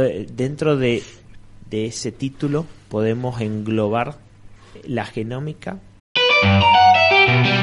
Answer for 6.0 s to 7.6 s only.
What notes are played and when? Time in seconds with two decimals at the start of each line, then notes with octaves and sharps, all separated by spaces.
6.17 B4
6.31 D5
6.43 G2
6.62 A#5
6.75 F#5
6.96 E5
7.11 G4
7.28 B2
7.45 G3